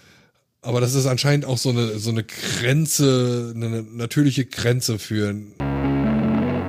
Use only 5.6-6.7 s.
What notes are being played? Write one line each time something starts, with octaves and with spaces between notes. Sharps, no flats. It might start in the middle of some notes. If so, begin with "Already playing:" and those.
Already playing: C#2
C#3 C#4
A3
F#2 A3
C#4
B3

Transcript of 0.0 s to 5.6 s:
Aber das ist anscheinend auch so eine, so eine Grenze, eine natürliche Grenze für eine